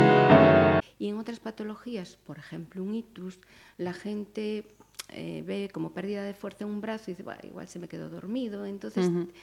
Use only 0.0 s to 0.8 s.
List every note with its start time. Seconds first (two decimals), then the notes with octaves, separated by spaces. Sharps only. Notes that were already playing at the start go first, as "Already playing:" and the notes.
Already playing: C#3 E3 G#3 D#4 F#4
0.29 F#2 D#3 A3 C#4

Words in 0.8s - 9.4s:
y en otras patologías, por ejemplo un ictus, la gente eh, ve como pérdida de fuerza en un brazo y dice, bueno, igual se me quedó dormido, entonces uh -huh.